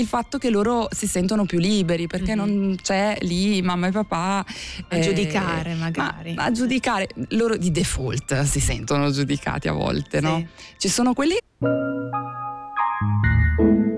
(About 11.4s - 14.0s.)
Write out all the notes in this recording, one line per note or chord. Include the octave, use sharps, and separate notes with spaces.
B2 C#4 B4 D#5 F6
G#5 D#6
G#5 A#5 C6 D6 D#6 G#6
G#2
A1 D#2 A2 F#6 A#6 C7
G#3 A3 B3 E4 A4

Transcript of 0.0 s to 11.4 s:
fatto che loro si sentono più liberi perché Mhm. non c'è lì mamma e papà A giudicare, magari. ma a giudicare, loro di default si sentono giudicati a volte, no? Ci sono quelli